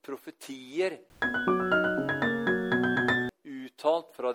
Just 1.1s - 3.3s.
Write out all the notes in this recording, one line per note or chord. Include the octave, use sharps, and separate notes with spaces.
B3 G#6
F#6
F#3 D6
E6
D#4 F6
F#6
C#3
G#6
A#3 A6
F#3 G#6
B2 G#6
G6
B2 G#6
A6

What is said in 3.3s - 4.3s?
uttalt fra